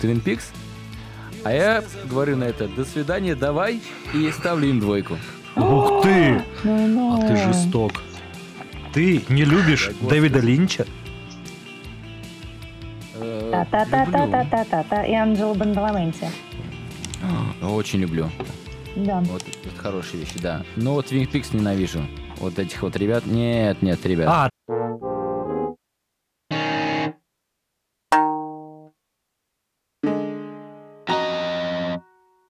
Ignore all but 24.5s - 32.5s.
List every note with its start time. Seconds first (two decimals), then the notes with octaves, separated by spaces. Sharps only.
24.69 A#2 A4
25.02 A#1 G2 F3 G4 C5
25.46 D#2 B3 C4 G#4
26.51 D#3 C#4
28.12 D#3
30.03 D3 G#3
31.09 F2 F#4 D#5 A#5